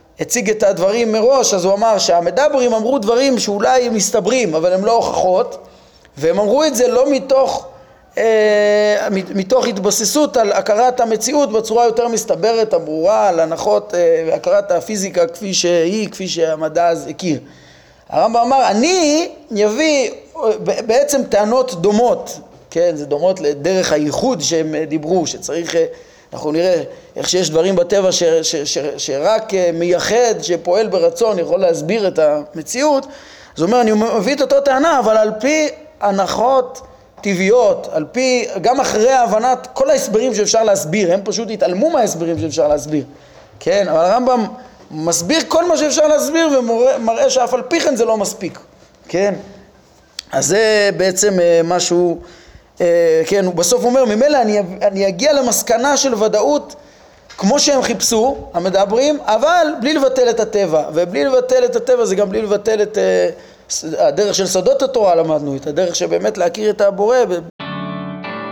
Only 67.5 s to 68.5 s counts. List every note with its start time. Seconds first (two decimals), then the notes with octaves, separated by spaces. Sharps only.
67.60 F#2 D3 A3
68.24 A2 G3 D4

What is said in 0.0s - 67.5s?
הציג את הדברים מראש אז הוא אמר שהמדברים אמרו דברים שאולי מסתברים אבל הם לא הוכחות והם אמרו את זה לא מתוך, אה, מתוך התבססות על הכרת המציאות בצורה יותר מסתברת, הברורה, על הנחות אה, הכרת הפיזיקה כפי שהיא, כפי שהמדע אז הכיר הרמב"ם אמר, אני אביא בעצם טענות דומות, כן, זה דומות לדרך הייחוד שהם דיברו, שצריך, אנחנו נראה איך שיש דברים בטבע ש, ש, ש, שרק מייחד, שפועל ברצון, יכול להסביר את המציאות, הוא אומר, אני מביא את אותו טענה, אבל על פי הנחות טבעיות, על פי, גם אחרי הבנת כל ההסברים שאפשר להסביר, הם פשוט התעלמו מההסברים שאפשר להסביר, כן, אבל הרמב"ם מסביר כל מה שאפשר להסביר ומראה שאף על פי כן זה לא מספיק, כן? אז זה בעצם אה, משהו, אה, כן, הוא בסוף אומר, ממילא אני, אני אגיע למסקנה של ודאות כמו שהם חיפשו, המדברים, אבל בלי לבטל את הטבע, ובלי לבטל את הטבע זה גם בלי לבטל את אה, הדרך של סודות התורה למדנו, את הדרך שבאמת להכיר את הבורא